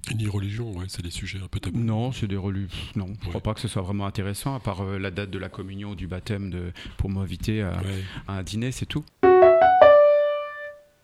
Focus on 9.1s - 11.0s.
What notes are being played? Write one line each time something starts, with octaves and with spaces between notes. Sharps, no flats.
F#4
E5
F#5
D5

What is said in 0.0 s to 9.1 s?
Ni religion, ouais, c'est des sujets un peu tabous. Non, c'est des religions. Non, je crois pas que ce soit vraiment intéressant à part euh, la date de la communion ou du baptême de, pour m'inviter à, Ouais, à un dîner, c'est tout.